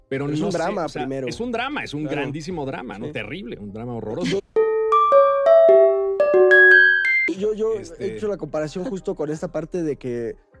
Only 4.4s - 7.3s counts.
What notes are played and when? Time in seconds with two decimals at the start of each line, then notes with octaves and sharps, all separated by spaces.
4.56 A4
4.92 D6
5.12 C#5
5.46 E5
5.69 G4
6.20 D5
6.34 F#4
6.51 G#6
6.71 G6
7.05 C7